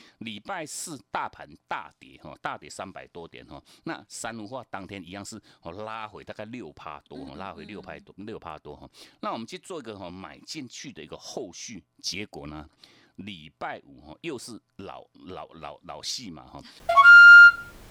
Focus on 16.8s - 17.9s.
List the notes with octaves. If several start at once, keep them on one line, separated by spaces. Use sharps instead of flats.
F5
C#6
F6